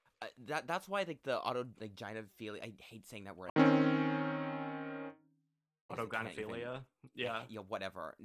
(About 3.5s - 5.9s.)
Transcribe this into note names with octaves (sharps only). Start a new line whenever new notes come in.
D#3 C4 C#4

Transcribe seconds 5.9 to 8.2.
Just even- yeah yeah, whatever.